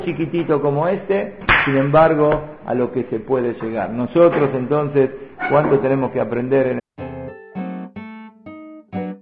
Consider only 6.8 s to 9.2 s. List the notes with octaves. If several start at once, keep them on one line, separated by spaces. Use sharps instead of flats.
E2 C3 A4 C5 G5 G#5
A4
F#3 A3 A#3 C4 D#4 F#4
A3
D#4
F#3 A#3 D4 F#4 B4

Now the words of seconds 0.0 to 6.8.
chiquitito como este, sin embargo, a lo que se puede llegar. Nosotros entonces, ¿cuánto tenemos que aprender en